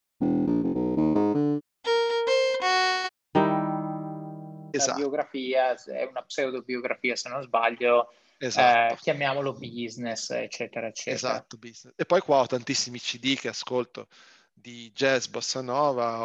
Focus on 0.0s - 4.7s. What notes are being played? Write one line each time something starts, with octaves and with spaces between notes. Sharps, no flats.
E1
A#1
F#1
B1
D#2
G#2
D3
A#4
C5
F#4
D#3 G3 D#4 E4